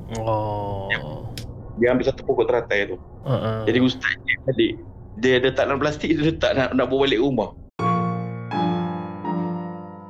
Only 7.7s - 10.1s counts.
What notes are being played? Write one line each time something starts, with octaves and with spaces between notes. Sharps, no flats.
A#2 F3 C#6
G2 F3 G#5
G2 F3 A#5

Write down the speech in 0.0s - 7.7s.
Oh. dia ambil satu pokok teratai tu Uh-uh. Jadi ustaz dia balik Dia letak dalam plastik Dia letak nak, nak bawa balik rumah